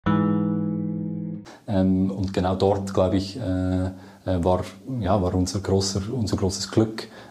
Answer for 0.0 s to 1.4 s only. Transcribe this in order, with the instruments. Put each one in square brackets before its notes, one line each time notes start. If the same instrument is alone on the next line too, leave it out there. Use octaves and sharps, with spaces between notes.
[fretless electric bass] G#2 [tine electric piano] E3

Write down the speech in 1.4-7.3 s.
Und genau dort, glaube ich, war, ja, war unser, großer, unser großes Glück,